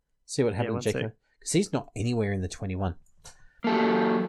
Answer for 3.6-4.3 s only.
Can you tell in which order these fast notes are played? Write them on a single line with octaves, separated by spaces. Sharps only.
A#3 A4 G4 F#3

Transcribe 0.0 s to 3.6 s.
See what happened, to Jacob, because he's not anywhere in the twenty-one.